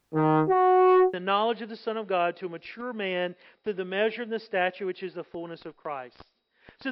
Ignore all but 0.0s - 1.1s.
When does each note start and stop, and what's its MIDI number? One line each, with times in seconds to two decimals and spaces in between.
0.14 0.42 51
0.50 1.04 66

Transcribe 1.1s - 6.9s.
the knowledge of the Son of God to a mature man through the measure and the stature which is the fullness of Christ. So